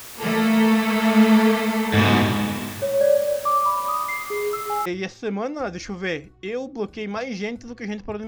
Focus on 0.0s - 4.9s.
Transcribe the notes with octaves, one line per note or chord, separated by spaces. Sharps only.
A3 A#3 A4
G#2 B2
C#5
D5
D6
B5
D#6
C7
G#4
E6
G#5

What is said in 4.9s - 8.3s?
E essa semana, deixa eu ver, eu bloqueei mais gente do que gente parou de